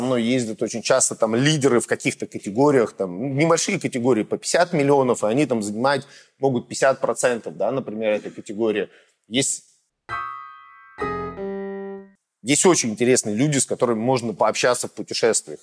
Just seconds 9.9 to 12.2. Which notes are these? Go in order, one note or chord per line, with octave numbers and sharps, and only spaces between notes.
C#6 D#6 E6 G6 B6
F1 G#4 D#6 A#6 B6
G3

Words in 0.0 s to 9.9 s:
мной ездят очень часто там лидеры в каких-то категориях, там небольшие категории по 50 миллионов, и они там занимать могут 50%, да, например, этой категории. Есть